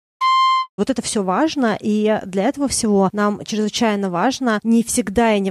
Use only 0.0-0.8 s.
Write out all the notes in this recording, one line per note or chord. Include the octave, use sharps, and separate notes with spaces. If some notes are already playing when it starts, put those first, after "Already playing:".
C6